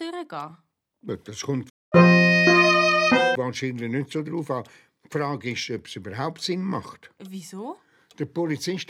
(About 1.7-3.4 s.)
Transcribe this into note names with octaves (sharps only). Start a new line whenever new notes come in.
F3 C5 D#5
F4
B3 C5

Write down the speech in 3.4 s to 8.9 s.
wahrscheinlich nicht so drauf an. Die Frage ist, ob es überhaupt Sinn macht. Wieso? Der Polizist